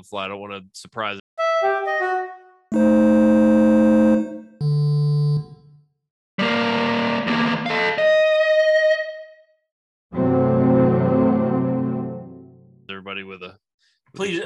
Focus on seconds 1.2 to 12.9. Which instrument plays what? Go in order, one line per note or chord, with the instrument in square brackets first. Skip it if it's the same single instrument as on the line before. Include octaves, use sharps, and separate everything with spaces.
[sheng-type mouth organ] E5
G4
D#5
F#4
[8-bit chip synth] A3 D#4 C5
D3
[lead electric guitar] G3 A#3
E2 A#3
A4 F5
D#5
[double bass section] G2 C3 E3 F#3 A3 C4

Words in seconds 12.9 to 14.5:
everybody with a. please,